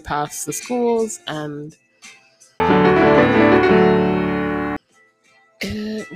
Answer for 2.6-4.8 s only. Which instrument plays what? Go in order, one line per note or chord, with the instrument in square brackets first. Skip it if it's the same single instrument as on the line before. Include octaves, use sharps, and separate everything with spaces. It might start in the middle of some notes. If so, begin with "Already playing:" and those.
Already playing: [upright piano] E2 A4
D3 F#3
D2 F#4
E4
D3 A3 D4
D4
A2 B3
B3
A3 E4
D4
D2 F#4
F#4
D3 F#3 A3